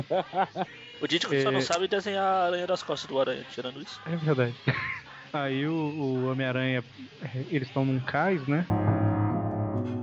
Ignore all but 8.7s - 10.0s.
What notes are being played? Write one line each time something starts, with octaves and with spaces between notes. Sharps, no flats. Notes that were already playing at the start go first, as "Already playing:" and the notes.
Already playing: A1 G#2 F3
A1
G#2 F3
B2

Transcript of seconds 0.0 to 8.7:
o Dítico É. só não sabe desenhar a aranha das costas do aranha, tirando isso. É verdade. Aí o, o Homem-Aranha, é, eles estão num cais, né?